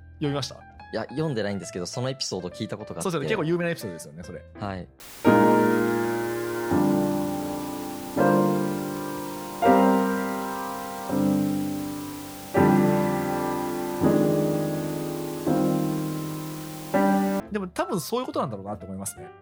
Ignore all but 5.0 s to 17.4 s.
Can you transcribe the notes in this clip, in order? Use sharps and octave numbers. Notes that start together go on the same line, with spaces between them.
A#2 G#3 D#4 A#4
F2 D3 G3 D4 F4
D3 G3 A#3 F4 C5
G3 C4 G4 A#4 F5
G2 D3 G3 C4
F2 D3 G3 D4 G4
F2 D#3 G#3 D4
D#3 G3 C4 F4
G3 D4 G4